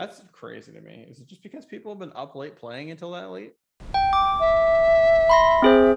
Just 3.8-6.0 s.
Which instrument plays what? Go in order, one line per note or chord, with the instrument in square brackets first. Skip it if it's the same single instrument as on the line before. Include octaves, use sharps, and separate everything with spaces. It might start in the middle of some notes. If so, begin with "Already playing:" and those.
[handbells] G5
D6
[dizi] E5
[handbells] B5 C6 A#6
C4 G#4 C5